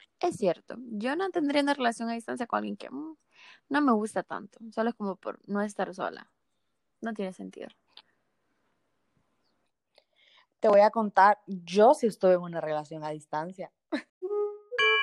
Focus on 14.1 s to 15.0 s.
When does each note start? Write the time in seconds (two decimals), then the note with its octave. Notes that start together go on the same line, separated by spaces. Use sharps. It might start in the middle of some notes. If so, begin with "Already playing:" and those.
14.22 F#4
14.29 G#4
14.72 B4
14.79 A4 C#6 G#6 D7 F#7